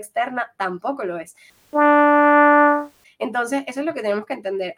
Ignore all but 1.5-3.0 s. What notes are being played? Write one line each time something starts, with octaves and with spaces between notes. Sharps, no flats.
D4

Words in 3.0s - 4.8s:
Entonces, eso es lo que tenemos que entender.